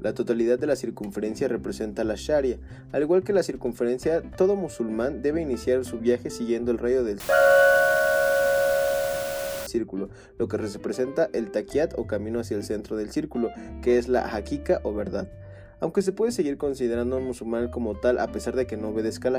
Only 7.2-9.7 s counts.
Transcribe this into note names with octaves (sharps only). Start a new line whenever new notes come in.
C#5 D#5 F5 F6 F#6